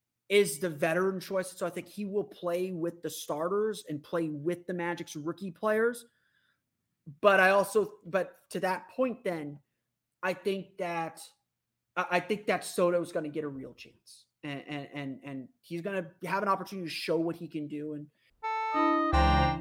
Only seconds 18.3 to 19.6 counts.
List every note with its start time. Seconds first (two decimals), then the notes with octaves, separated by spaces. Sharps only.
18.44 A4
18.74 D4 E4 D#5 B5
19.13 C#2 E3 D4 C5 G5 A#5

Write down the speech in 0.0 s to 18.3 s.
is the veteran choice. So I think he will play with the starters and play with the Magic's rookie players. But I also, but to that point, then I think that I think that Sotto is going to get a real chance, and and and he's going to have an opportunity to show what he can do. And